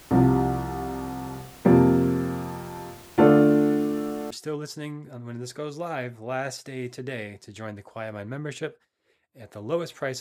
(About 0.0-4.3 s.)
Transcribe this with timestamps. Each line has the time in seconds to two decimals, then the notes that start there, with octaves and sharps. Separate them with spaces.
0.11 C2 C3 F3
1.65 F2 C3 F3 A#3
3.18 D3 A3 D4 F4 A4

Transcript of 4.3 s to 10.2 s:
still listening when this goes live, last day today to join the Quiet Mind membership at the lowest price